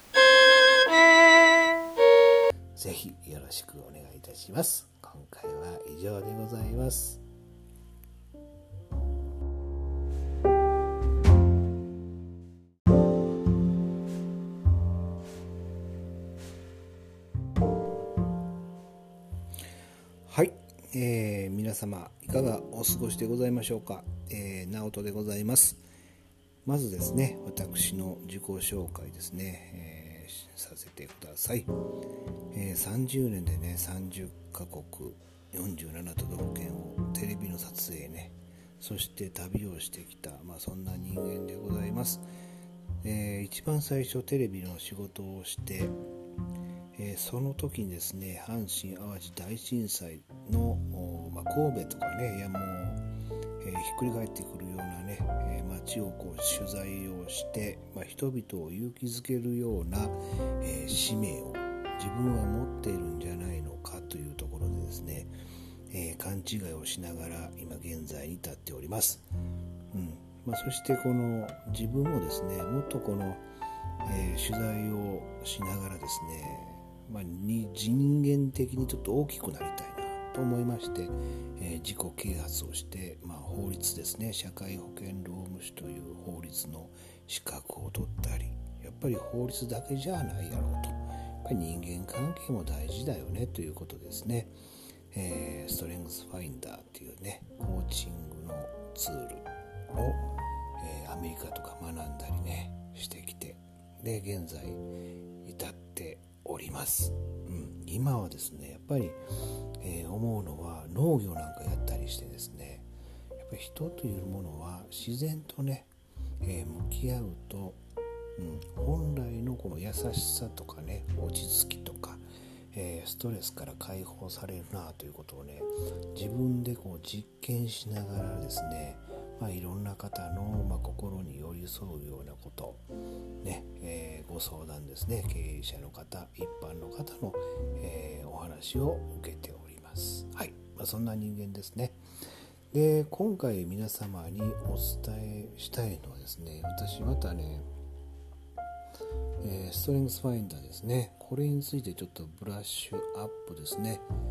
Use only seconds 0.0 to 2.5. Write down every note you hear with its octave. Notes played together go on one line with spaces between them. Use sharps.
C5 G#6
E4 B6
A#4 C#5